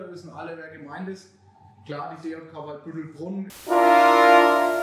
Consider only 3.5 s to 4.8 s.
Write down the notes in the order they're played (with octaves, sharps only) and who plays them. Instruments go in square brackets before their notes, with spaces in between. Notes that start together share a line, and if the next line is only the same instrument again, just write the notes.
[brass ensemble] D4 E4 F4 A#4